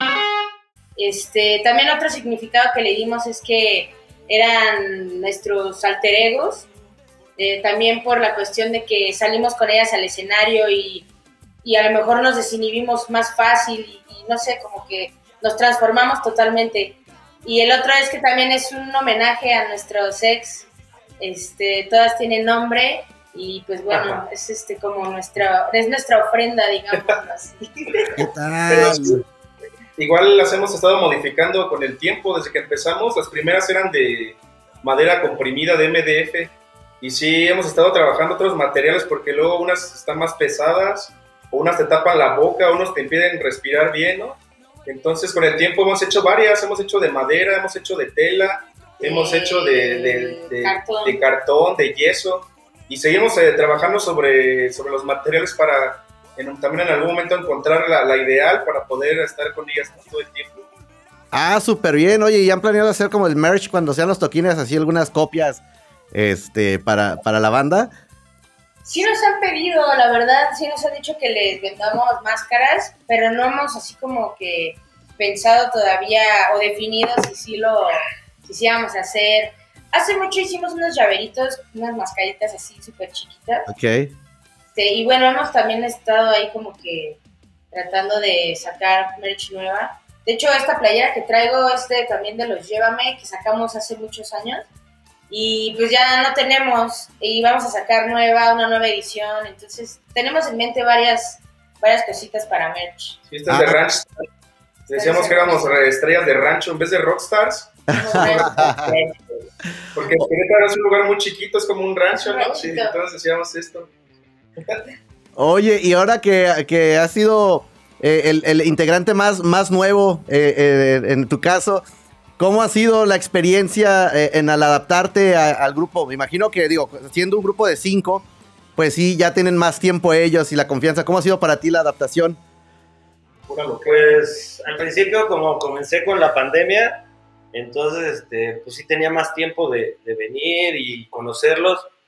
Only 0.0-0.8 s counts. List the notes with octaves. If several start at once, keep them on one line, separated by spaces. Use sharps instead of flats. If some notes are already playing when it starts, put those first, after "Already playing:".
C4
C#5
G#4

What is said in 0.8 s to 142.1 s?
Este, también otro significado que le dimos es que eran nuestros alter egos, eh, también por la cuestión de que salimos con ellas al escenario y, y a lo mejor nos desinhibimos más fácil y, no sé, como que nos transformamos totalmente. Y el otro es que también es un homenaje a nuestros ex, este, todas tienen nombre y pues bueno, Ajá. es este como nuestra, es nuestra ofrenda, digamos así. Igual las hemos estado modificando con el tiempo, desde que empezamos. Las primeras eran de madera comprimida de MDF. Y sí, hemos estado trabajando otros materiales porque luego unas están más pesadas, o unas te tapan la boca, unos te impiden respirar bien, ¿no? Entonces, con el tiempo hemos hecho varias. Hemos hecho de madera, hemos hecho de tela, hemos hecho de, de- de- cartón. de cartón, de yeso. Y seguimos eh, trabajando sobre, sobre los materiales para en- también en algún momento encontrar la, la ideal para poder estar con ellas todo el tiempo. Ah, súper bien. Oye, ¿y han planeado hacer como el merch cuando sean los toquines, así algunas copias este, para, para la banda? Sí nos han pedido, la verdad, sí nos han dicho que les vendamos máscaras, pero no hemos así como que pensado todavía o definido si sí lo si sí vamos a hacer. Hace mucho hicimos unos llaveritos, unas mascaritas así súper chiquitas. Ok. Este, y bueno, hemos también estado ahí como que tratando de sacar merch nueva. De hecho, esta playera que traigo es de, también de los Llévame, que sacamos hace muchos años. Y pues ya no tenemos, y vamos a sacar nueva, una nueva edición. Entonces, tenemos en mente varias, varias cositas para merch. Y esta es de Ah. ranch. Decíamos que éramos estrellas de rancho en vez de rockstars, porque Querétaro es un lugar muy chiquito, es como un rancho, ¿no? Sí, entonces decíamos esto. Oye, y ahora que, que has sido eh, el, el integrante más, más nuevo eh, eh, en tu caso, ¿cómo ha sido la experiencia eh, en al adaptarte a- al grupo? Me imagino que, digo, siendo un grupo de cinco, pues sí, ya tienen más tiempo ellos y la confianza. ¿Cómo ha sido para ti la adaptación? Locura. Pues al principio, como comencé con la pandemia, Entonces, este, pues sí tenía más tiempo de, venir y conocerlos.